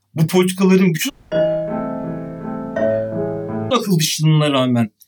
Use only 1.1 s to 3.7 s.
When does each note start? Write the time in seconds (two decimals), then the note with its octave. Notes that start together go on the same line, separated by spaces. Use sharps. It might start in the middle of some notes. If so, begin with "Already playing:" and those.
1.32 E3 C5 D#5
1.68 A3 C4
2.04 E3
2.41 A3 C4
2.76 A2 C#5 E5
3.12 E3 G#3
3.49 A2